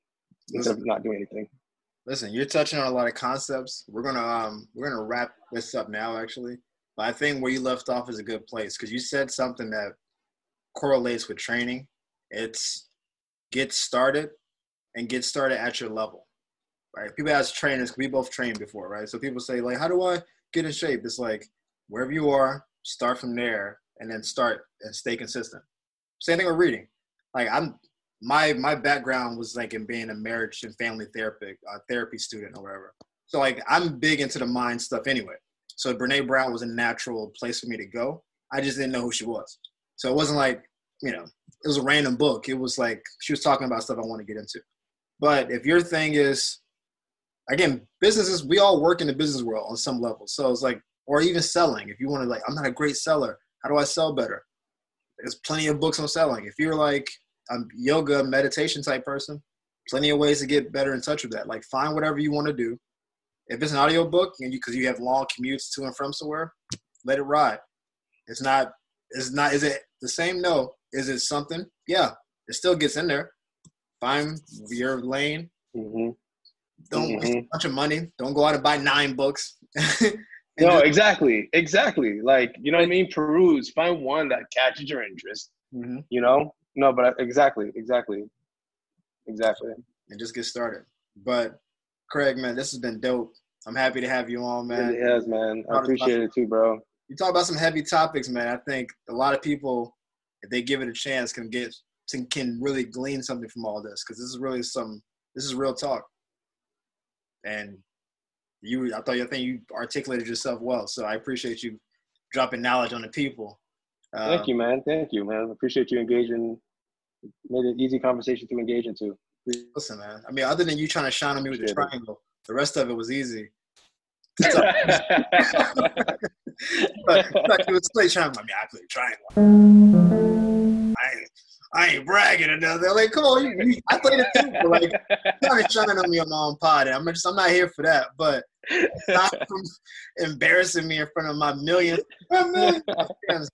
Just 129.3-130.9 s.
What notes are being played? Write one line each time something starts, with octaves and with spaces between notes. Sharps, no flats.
G#3
F3
A3